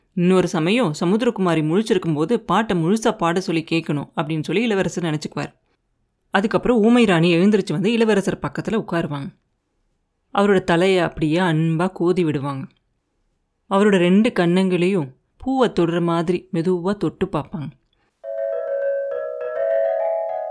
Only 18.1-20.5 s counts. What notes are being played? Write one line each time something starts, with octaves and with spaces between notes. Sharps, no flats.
C#5 E5
C#5 E5
B4 D#5
C#5
C#5
B4 D#5
B4 D#5
C#5 E5
C#5 E5
D#5 F#5
E5 G#5
D#5 F#5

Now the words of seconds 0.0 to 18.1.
இன்னொரு சமயம் சமுத்திரகுமாரி முழிச்சிருக்கும் போது பாட்டை முழுசாக பாட சொல்லி கேட்கணும் அப்படின்னு சொல்லி இளவரசர் நினச்சிக்குவார். அதுக்கப்புறம் ஊமை ராணி எழுந்திரிச்சு வந்து இளவரசர் பக்கத்தில் உட்காருவாங்க. அவரோட தலையை அப்படியே அன்பாக கோதி விடுவாங்க. அவரோட ரெண்டு கண்ணங்களையும் பூவை தொடுற மாதிரி மெதுவாக தொட்டு பார்ப்பாங்க.